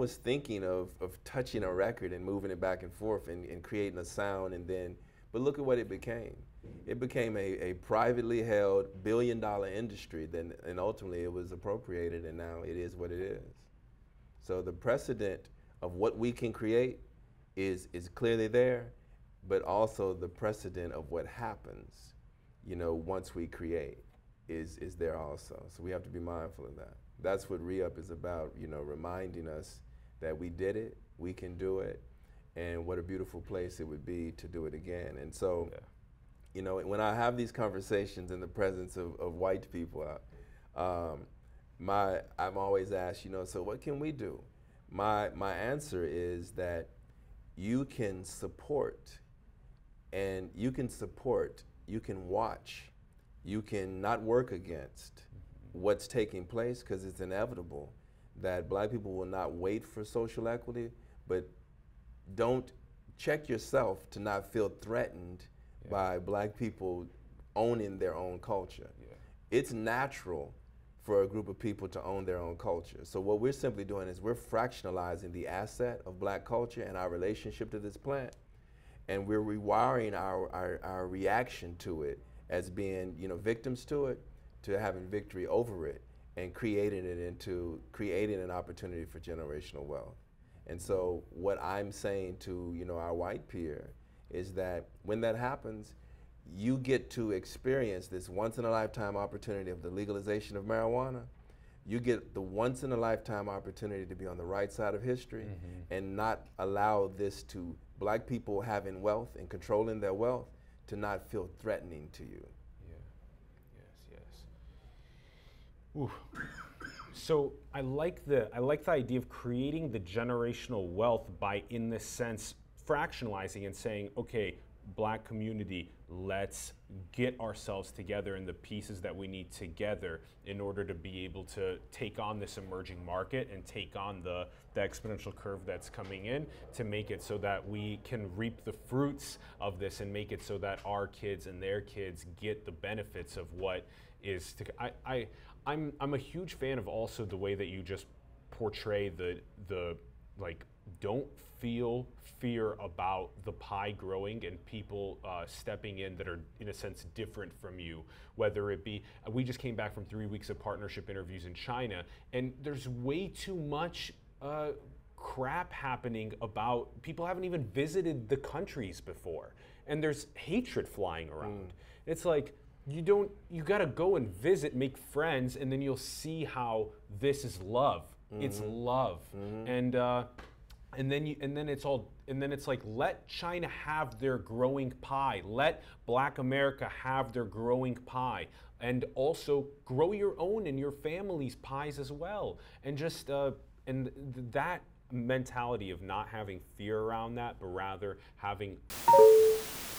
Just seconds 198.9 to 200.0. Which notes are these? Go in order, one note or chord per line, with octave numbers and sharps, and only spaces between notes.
A#5
C#5
A4